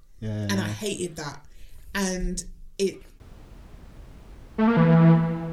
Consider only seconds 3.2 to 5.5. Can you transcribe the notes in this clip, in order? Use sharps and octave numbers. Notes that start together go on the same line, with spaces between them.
A3
A#3
E3